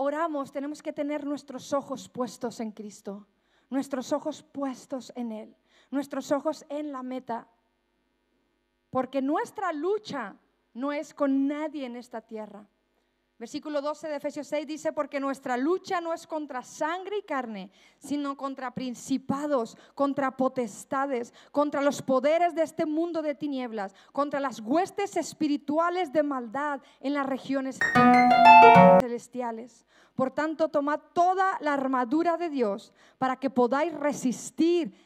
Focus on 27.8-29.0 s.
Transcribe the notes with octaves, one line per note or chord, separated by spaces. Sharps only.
A#6
B3
C7
F5
A5
A#4
F#3